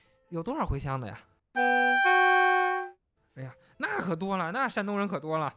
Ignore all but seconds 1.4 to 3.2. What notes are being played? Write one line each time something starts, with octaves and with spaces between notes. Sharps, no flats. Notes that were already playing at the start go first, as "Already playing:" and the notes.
B3 G5
F#4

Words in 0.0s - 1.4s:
有多少回乡的呀？”